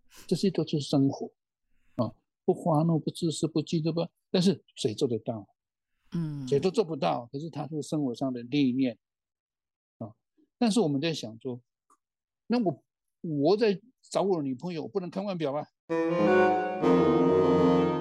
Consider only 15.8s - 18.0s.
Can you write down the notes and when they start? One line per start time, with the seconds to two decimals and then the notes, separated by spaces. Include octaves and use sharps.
15.90 E3
16.09 F3
16.18 G#2
16.27 F#3
16.83 F2 D#3
17.01 E2
17.15 F2
17.29 F#2
17.43 F2
17.58 F2